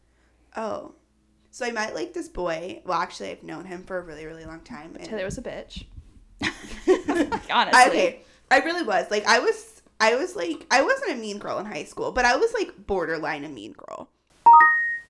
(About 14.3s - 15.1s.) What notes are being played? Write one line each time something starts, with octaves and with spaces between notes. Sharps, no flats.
A#5
D#6
A#6